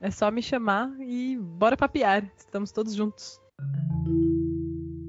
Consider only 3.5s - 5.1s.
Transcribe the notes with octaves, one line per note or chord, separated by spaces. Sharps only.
C#3
E3
E2
E4
E4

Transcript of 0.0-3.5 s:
É só me chamar e bora papiar. Estamos todos juntos.